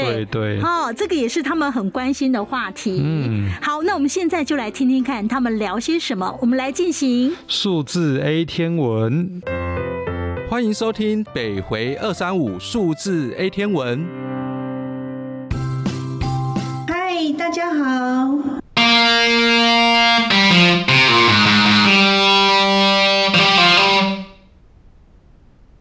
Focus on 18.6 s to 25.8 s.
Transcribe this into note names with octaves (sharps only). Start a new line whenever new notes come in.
A#3
G3
F3
C3
A#2
G#2
G#2
G#2
G3
F3
G3
F3
G3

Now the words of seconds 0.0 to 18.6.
对对。哦，这个也是他们很关心的话题。嗯。好，那我们现在就来听听看他们聊些什么。我们来进行数字 A 天文。欢迎收听北回二三五数字 A 天文。嗨，大家好，